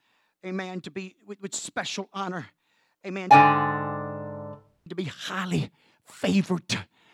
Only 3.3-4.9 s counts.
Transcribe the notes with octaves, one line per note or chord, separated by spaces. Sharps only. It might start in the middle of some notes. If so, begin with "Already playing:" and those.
G#2 D3 A#3 D5 G5 G#5